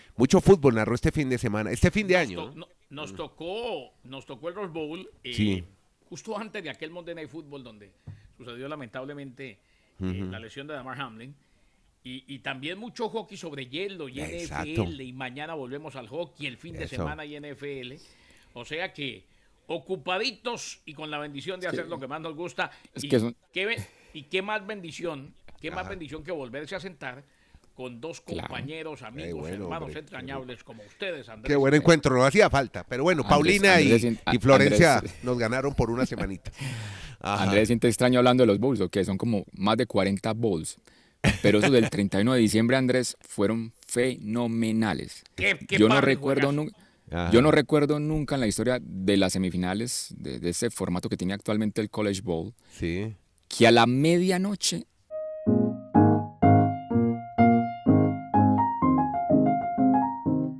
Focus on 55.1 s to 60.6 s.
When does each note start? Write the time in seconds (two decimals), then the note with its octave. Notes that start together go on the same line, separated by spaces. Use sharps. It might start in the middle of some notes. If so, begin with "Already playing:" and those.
Already playing: D#5
55.46 A#2 G#3 C4
55.94 G#2 D#3 A#3 G#5
56.42 G#2 D#3 C4 F5
56.90 A#2 A#3
57.38 A#2 A#3 F5
57.86 G#2 D#3 G#3 C4
58.34 G#2 G#3 C4 G#5
58.58 A#5
58.82 F2 D#3 C4 C6
58.98 G#5
59.14 F5
59.29 C3 D#3 G#3 C4 D#5
59.46 F5
59.61 F5
59.77 C3 G#3 C4 F5
59.94 G#5
60.02 A#5
60.26 C3 D#3 C4